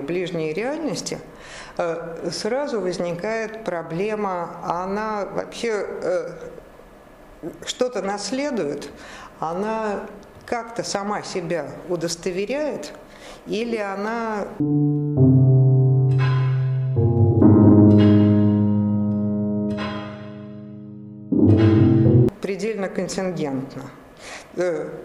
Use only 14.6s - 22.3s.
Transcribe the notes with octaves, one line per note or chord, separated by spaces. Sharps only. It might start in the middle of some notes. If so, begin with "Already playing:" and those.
Already playing: D3
C3
A#2
A#2
A2
G#2
G#2
G2
G#2
A2
C3
B2